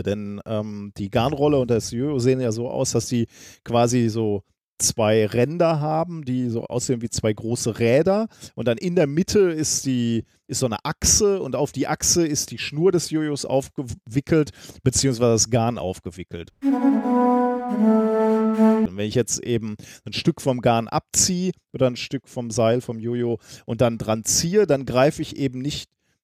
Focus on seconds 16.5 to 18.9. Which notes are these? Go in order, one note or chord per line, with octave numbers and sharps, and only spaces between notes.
C#4
B3
C#4
A3
B3
G#3
A3
A3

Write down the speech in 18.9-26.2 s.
Und wenn ich jetzt eben ein Stück vom Garn abziehe oder ein Stück vom Seil vom Jojo und dann dran ziehe, dann greife ich eben nicht